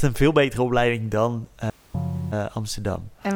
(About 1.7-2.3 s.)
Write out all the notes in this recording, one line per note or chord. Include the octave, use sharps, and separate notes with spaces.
F#2 C#3 F3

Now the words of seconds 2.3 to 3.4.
Amsterdam. En